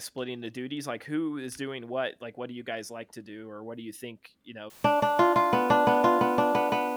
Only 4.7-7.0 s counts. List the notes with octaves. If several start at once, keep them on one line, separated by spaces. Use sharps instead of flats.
D4
D4
F4
F4
B3
D4
B3
F4
B3
D4
B3
B3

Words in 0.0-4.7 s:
splitting the duties? Like, who is doing what? Like, what do you guys like to do, or what do you think you know